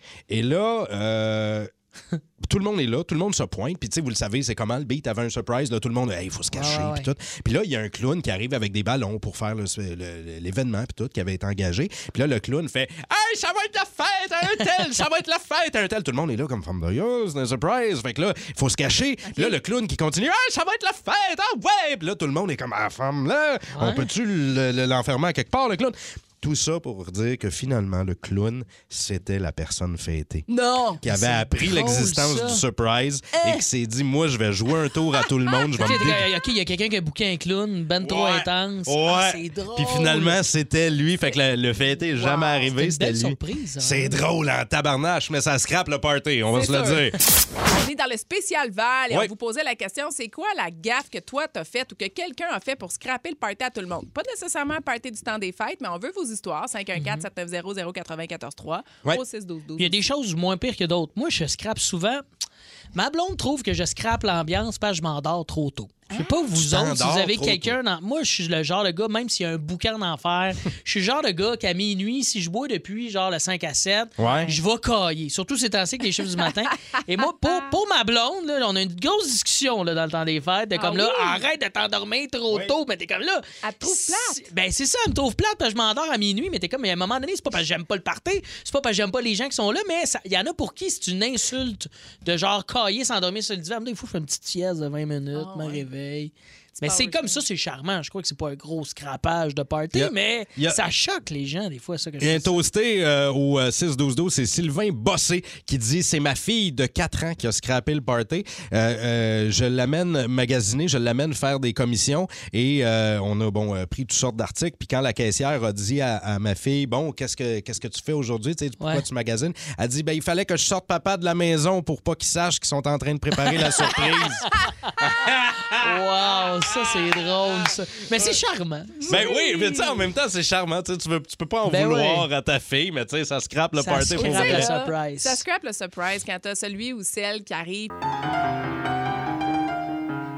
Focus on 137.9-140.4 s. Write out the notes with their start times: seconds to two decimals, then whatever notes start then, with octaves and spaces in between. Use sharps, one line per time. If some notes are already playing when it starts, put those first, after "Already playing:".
Already playing: F2
138.02 C#3 A5
138.12 G#5
138.23 D#2 F#5
138.33 F5
138.44 C3
138.64 E2
138.84 C3 F#5
139.06 C#2 G5
139.26 D#3 G#5
139.41 G5
139.48 D#3
139.54 G5
139.68 D#3 F5
139.88 D#3
140.09 C#3